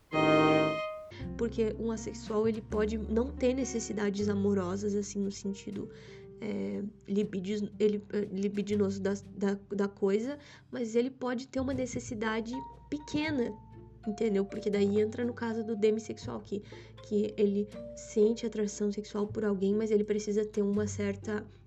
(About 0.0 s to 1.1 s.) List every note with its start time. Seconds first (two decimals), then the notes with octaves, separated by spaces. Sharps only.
0.13 A1 D#3 D#5 C6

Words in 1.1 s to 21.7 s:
porque um assexual ele pode não ter necessidades amorosas assim no sentido é, ele, é, libidinoso da, da, da coisa, mas ele pode ter uma necessidade pequena entendeu? Porque daí entra no caso do demissexual, que, que ele sente atração sexual por alguém, mas ele precisa ter uma certa